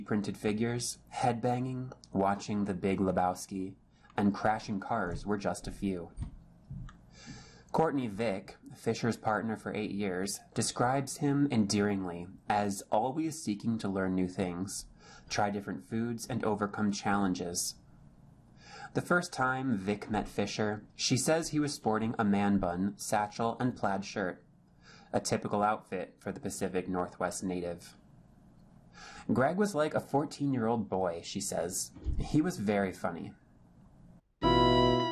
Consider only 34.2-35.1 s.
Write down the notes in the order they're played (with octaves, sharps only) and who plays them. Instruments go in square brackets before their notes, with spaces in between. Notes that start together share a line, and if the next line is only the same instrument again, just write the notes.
[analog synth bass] A1 [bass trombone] B2 [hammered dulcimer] E4 F4 E5 [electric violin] B5